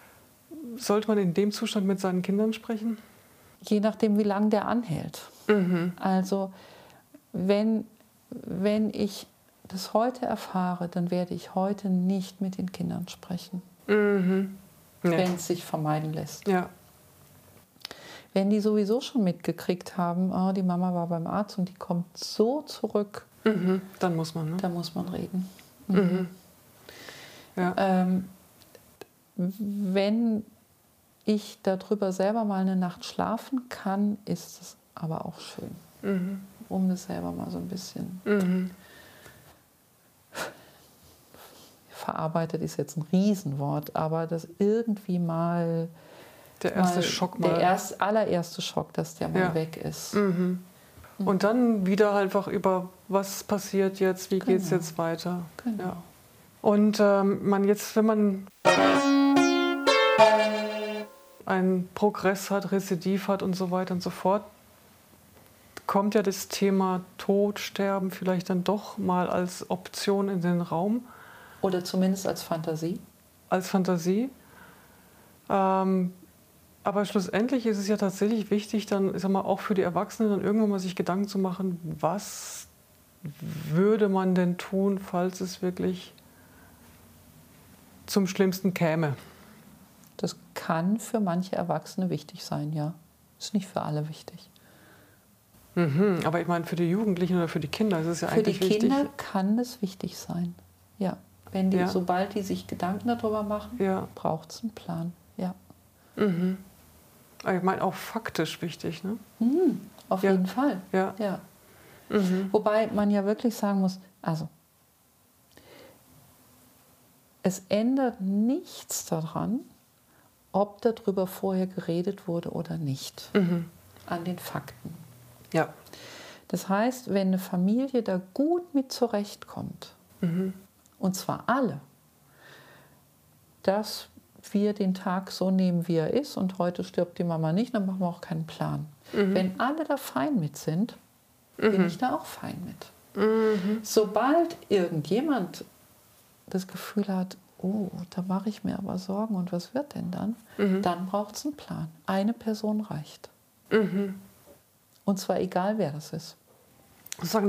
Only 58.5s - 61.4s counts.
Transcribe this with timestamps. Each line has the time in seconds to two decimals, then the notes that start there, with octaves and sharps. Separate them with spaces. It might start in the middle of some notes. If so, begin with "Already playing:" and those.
58.65 F3 D5 D#5
58.76 F#2 A2
58.94 C#4
59.36 F4
59.87 A4 C5 C#5
60.18 G#3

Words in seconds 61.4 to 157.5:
einen Progress hat, Rezidiv hat und so weiter und so fort, kommt ja das Thema Tod, Sterben vielleicht dann doch mal als Option in den Raum. Oder zumindest als Fantasie. Als Fantasie. Ähm, aber schlussendlich ist es ja tatsächlich wichtig, dann, ich sag mal, auch für die Erwachsenen dann irgendwann mal sich Gedanken zu machen, was würde man denn tun, falls es wirklich zum Schlimmsten käme? Das kann für manche Erwachsene wichtig sein, ja. Ist nicht für alle wichtig. Mhm, aber ich meine, für die Jugendlichen oder für die Kinder ist es ja für eigentlich wichtig. Für die Kinder kann es wichtig sein, ja. Wenn die, ja. sobald die sich Gedanken darüber machen, ja. braucht es einen Plan. Ja. Mhm. Ich meine auch faktisch wichtig, ne? Mhm, auf ja. jeden Fall. Ja. ja. Mhm. Wobei man ja wirklich sagen muss, also es ändert nichts daran, ob darüber vorher geredet wurde oder nicht. Mhm. An den Fakten. Ja. Das heißt, wenn eine Familie da gut mit zurechtkommt, mhm. und zwar alle, das wir den Tag so nehmen, wie er ist und heute stirbt die Mama nicht, dann machen wir auch keinen Plan. Mhm. Wenn alle da fein mit sind, mhm. bin ich da auch fein mit. Mhm. Sobald irgendjemand das Gefühl hat, oh, da mache ich mir aber Sorgen und was wird denn dann? Mhm. Dann braucht es einen Plan. Eine Person reicht. Mhm. Und zwar egal, wer das ist. Sozusagen